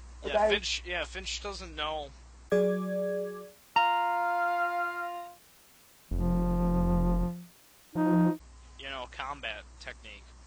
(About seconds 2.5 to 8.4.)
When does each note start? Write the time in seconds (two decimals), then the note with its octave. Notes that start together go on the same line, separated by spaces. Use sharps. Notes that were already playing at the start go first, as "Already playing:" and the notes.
2.52 F#3 G#4 D5 D6 G#6
3.76 F4 F5 A#5
6.11 F1 F3
7.95 F3 D#4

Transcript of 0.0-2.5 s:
Yeah, Finch. Yeah, Finch doesn't know,